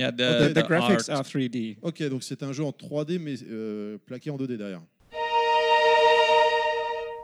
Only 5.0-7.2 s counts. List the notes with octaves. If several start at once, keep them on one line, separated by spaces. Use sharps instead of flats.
A#4 D#5 A#5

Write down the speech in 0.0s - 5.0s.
Yeah, the- Oh, the, the the graphics art. are 3D. Ok, donc c'est un jeu en 3D mais euh, plaqué en 2D derrière.